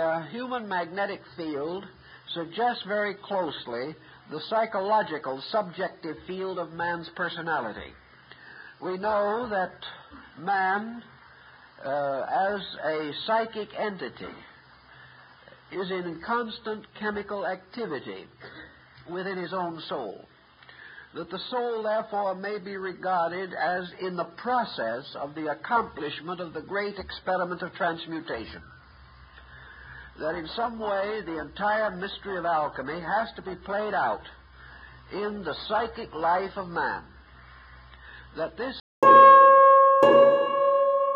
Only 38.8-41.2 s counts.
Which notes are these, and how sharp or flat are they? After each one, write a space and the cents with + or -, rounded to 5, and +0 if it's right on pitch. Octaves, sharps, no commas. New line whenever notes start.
C#5 -35
C#5 +10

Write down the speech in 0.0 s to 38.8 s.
uh, human magnetic field suggests very closely the psychological, subjective field of man's personality. We know that man uh, as a psychic entity is in constant chemical activity within his own soul. That the soul, therefore, may be regarded as in the process of the accomplishment of the great experiment of transmutation. That in some way the entire mystery of alchemy has to be played out in the psychic life of man that this